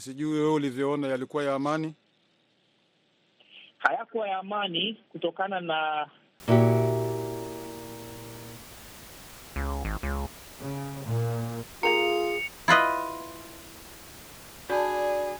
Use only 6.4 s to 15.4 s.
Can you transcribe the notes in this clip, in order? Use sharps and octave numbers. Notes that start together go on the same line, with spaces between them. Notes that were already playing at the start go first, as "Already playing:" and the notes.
A#2 E4 F#4 G4
C#2
G#1
C#2
C#3
A#2
A#3 F4 G4 G#4 A#4 C#7 F7
E4 F4 B4 D#5
D4 F#4 G#4 D5 B5